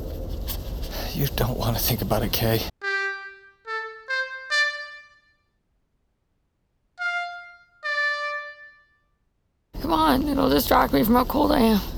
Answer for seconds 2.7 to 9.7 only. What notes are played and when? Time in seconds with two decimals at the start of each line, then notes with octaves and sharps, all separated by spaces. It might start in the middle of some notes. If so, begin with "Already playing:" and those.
2.83 G4
3.67 A4
4.09 C5
4.51 D5
7.00 F5
7.84 D5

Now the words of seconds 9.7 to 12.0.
Come on, it'll distract me from how cold I am.